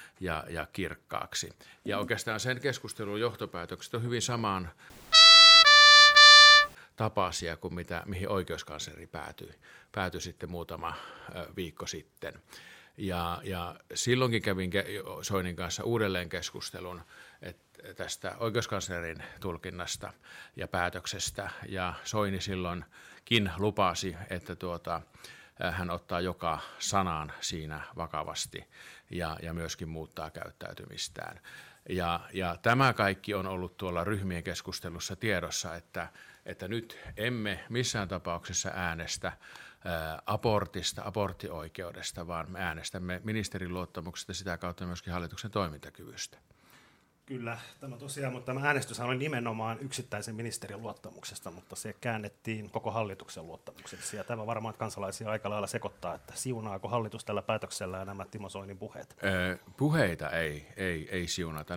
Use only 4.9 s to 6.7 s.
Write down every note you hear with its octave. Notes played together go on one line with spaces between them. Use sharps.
E5
D5
D5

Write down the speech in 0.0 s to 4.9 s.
ja, ja kirkkaaksi. Ja oikeastaan sen keskustelun johtopäätökset on hyvin samaan